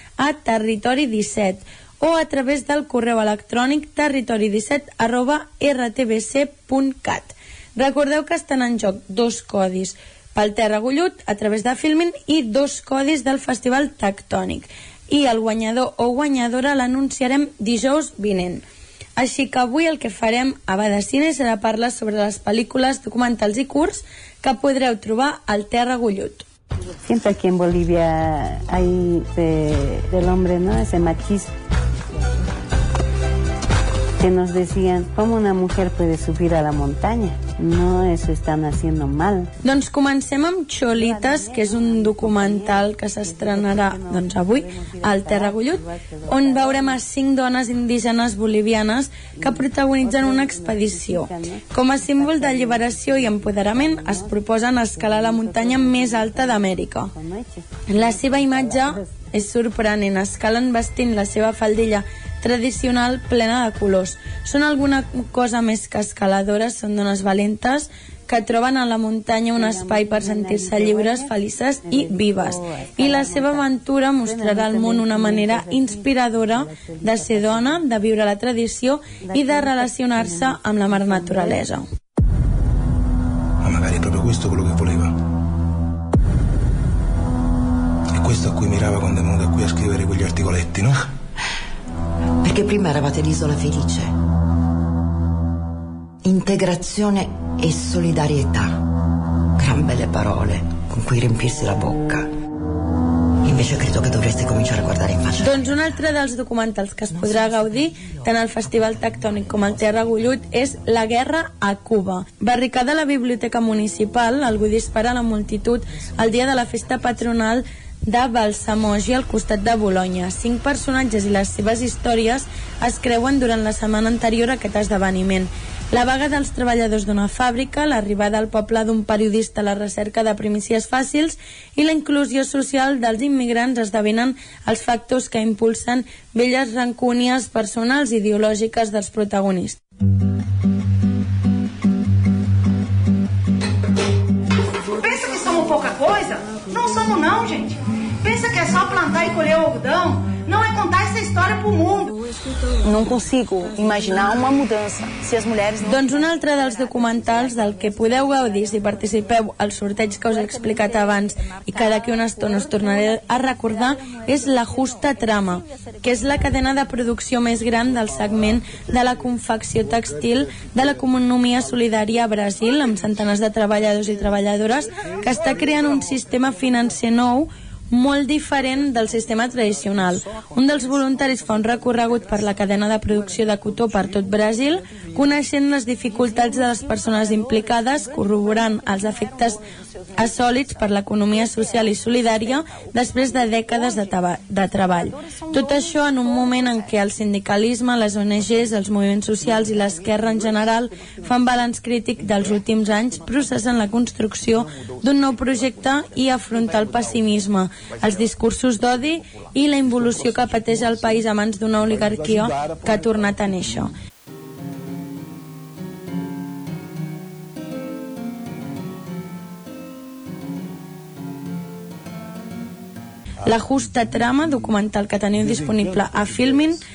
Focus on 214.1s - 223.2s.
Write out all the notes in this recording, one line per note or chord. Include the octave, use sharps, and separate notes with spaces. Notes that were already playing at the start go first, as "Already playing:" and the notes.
C3 D#3
C#3 F3
C3 D#3
C#3 F3
C3 D#3
D#3 F#3
C#3 F3
D#3 F#3
D#3 F#3
C4 D#4
A3 C4
F#3 A#3
D#3 F#3
C#3 F3
D#3 F#3
F3 A3
C4 D#4
D#3 F#3
C#3 F3
D#3 F#3
C#3 F3
F3 A3
D#3 F#3
F3 A3
F#3 A#3
F#3 A#3
A#2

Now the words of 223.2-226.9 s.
La justa trama, documental que teniu disponible a Filmin,